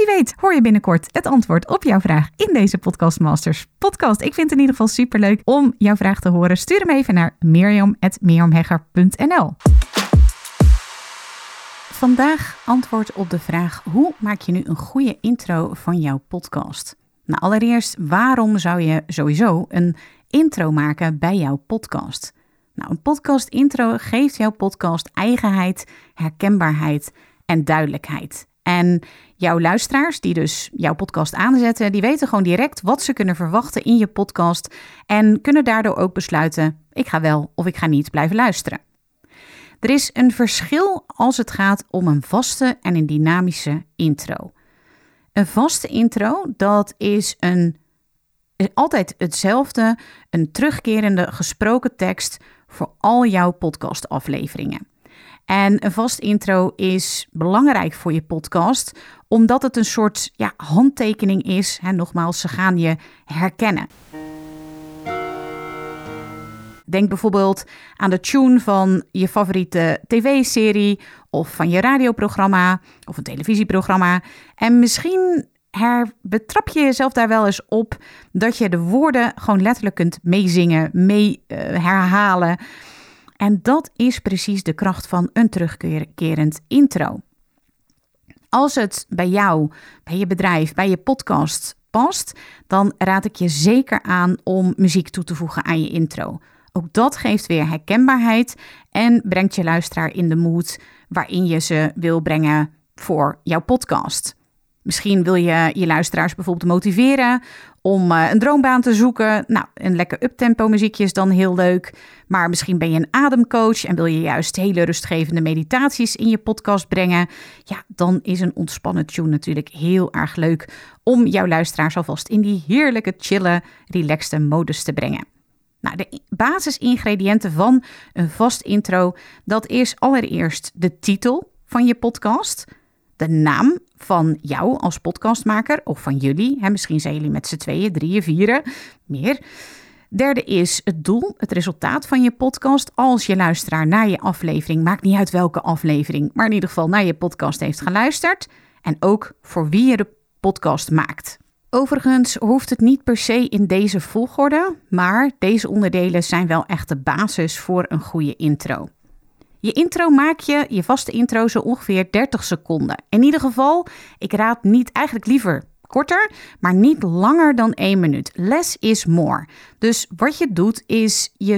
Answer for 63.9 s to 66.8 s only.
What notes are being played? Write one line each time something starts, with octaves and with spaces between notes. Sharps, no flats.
D#3
B2 F#4 A#4 F5 E6 F#6 C7
A2